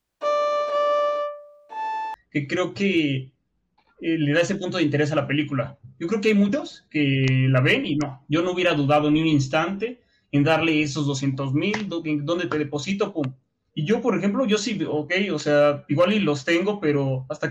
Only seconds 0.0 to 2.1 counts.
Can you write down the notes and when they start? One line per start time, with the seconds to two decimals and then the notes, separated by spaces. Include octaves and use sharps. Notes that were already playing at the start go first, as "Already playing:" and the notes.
0.23 D5
0.72 D5
1.72 A5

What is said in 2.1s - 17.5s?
que creo que eh, le da ese punto de interés a la película. Yo creo que hay muchos que la ven y no, yo no hubiera dudado ni un instante en darle esos 200 mil, donde te deposito, pum. Y yo, por ejemplo, yo sí, ok, o sea, igual y los tengo, pero ¿hasta